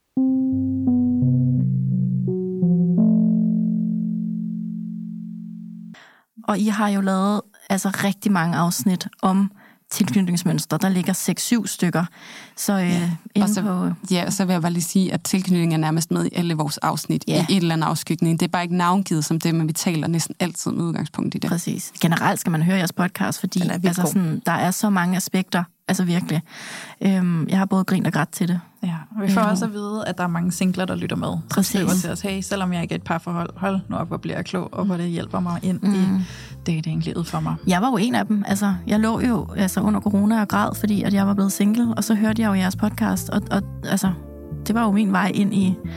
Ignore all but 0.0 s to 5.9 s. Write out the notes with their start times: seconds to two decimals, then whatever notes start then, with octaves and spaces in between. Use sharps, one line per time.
0.17 C4
0.52 G2
0.87 B3
1.22 C3
1.57 F#3
1.92 F#3
2.28 F#4
2.62 F3
2.98 A3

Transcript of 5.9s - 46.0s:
Og I har jo lavet altså rigtig mange afsnit om tilknytningsmønster. Der ligger 6-7 stykker. Så, øh, ja. Og så, på... ja, så vil jeg bare lige sige, at tilknytning er nærmest med i alle vores afsnit ja. i et eller andet afskygning. Det er bare ikke navngivet som det, men vi taler næsten altid med udgangspunkt i det. Præcis. Generelt skal man høre jeres podcast, fordi altså sådan, der er så mange aspekter Altså virkelig. Øhm, jeg har både grint og grædt til det. Ja, og vi får øhm. også at vide, at der er mange singler, der lytter med. Præcis. Skriver til os, hey, selvom jeg ikke er et parforhold, hold nu op, hvor bliver klog, og hvor det hjælper mig ind mm. i datinglivet for mig. Jeg var jo en af dem. Altså, jeg lå jo altså, under corona og græd, fordi at jeg var blevet single, og så hørte jeg jo jeres podcast, og, og altså, det var jo min vej ind i